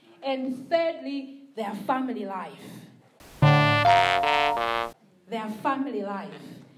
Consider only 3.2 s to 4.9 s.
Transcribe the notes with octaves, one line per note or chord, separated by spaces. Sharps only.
A2 D3 D4
F#2 F5 A#5
D3
A#2